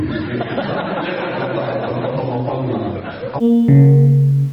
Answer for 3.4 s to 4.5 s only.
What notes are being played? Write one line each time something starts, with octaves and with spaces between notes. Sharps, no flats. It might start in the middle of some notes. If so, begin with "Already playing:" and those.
Already playing: A#3
C#3